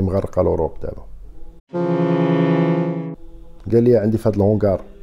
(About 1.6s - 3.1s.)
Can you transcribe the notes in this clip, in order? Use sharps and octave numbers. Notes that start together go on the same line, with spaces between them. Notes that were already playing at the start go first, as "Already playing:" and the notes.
C#3 E3 F3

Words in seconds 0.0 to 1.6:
مغرقة لوروب دابا.